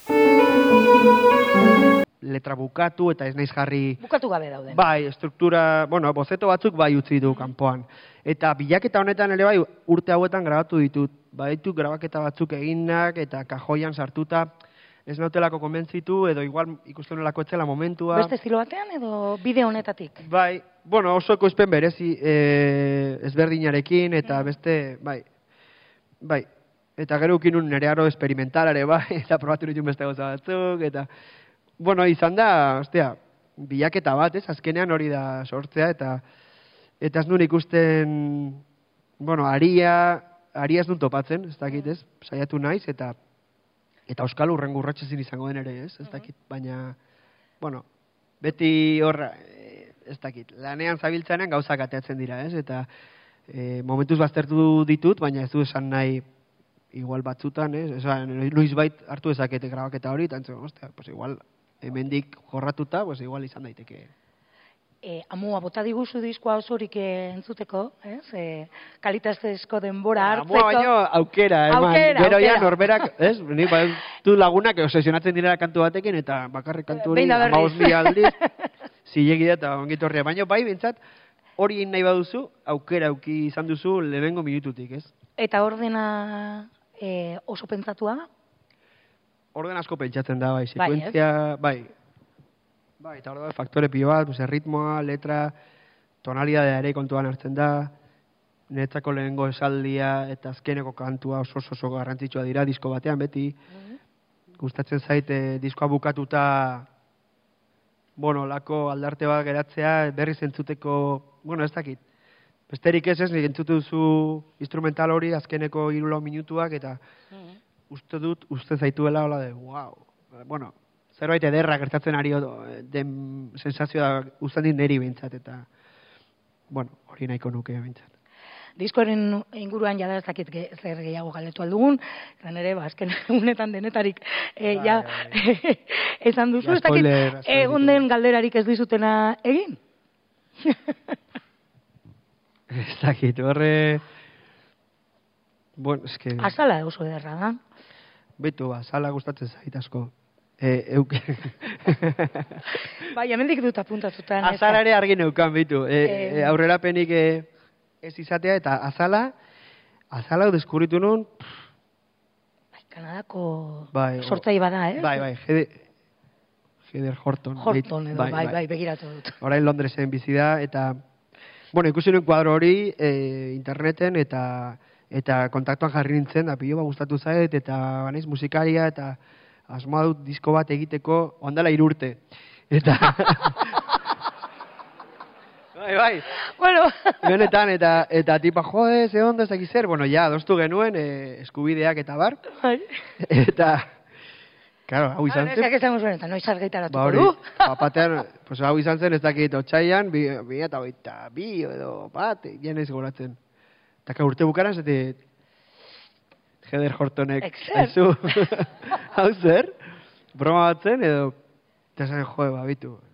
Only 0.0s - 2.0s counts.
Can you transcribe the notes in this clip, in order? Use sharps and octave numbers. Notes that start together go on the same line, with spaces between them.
D4 A4
C#4
B4
C#4
B3
A3
B3
A3
B3 C#5
G3
A3
C#4